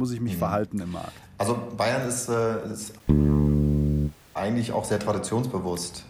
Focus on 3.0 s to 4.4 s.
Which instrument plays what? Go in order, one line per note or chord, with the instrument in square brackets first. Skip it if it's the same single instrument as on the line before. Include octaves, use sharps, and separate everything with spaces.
[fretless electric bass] D2